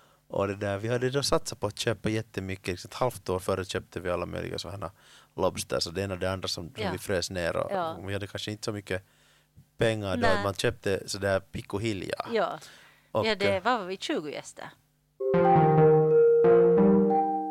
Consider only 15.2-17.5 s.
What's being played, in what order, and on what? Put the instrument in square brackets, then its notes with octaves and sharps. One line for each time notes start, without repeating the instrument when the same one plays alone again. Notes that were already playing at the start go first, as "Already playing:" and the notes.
Already playing: [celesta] G4 C5
[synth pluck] F3
[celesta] G5
[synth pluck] D#3
[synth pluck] D#3 [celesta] A#4
[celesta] A#4
[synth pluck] F3 [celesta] A#4
[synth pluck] G3 [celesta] D#4
[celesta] G5